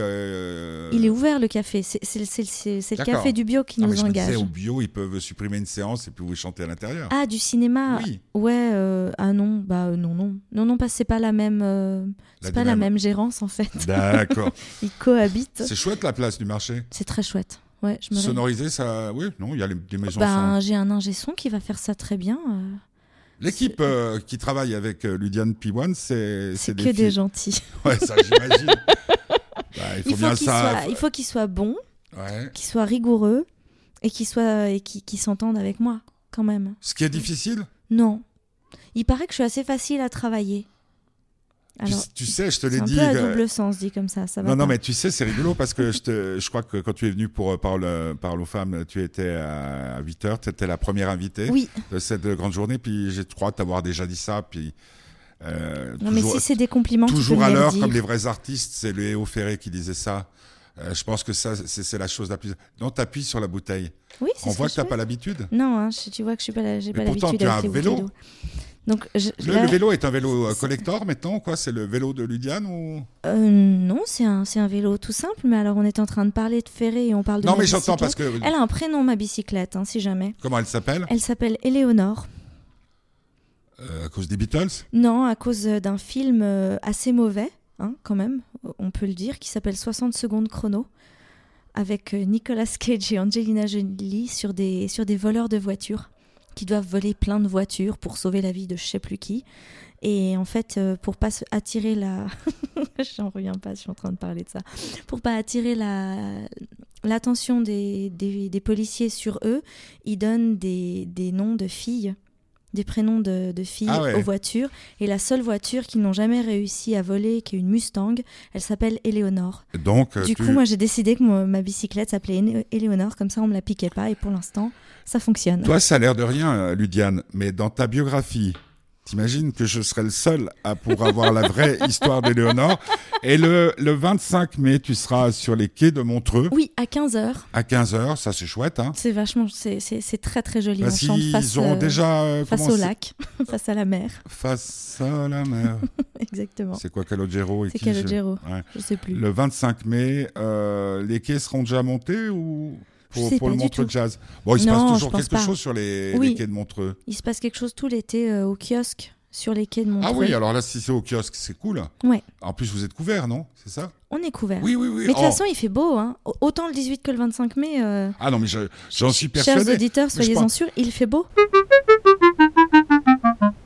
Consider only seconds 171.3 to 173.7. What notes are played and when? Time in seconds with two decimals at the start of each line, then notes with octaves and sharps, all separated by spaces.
171.38 G#4
171.54 G4
171.71 C#5
171.89 A4
172.06 G4
172.22 F4
172.40 D#4
172.57 E4
172.73 D#4
172.90 D4
173.07 C4
173.24 A#3
173.42 G#3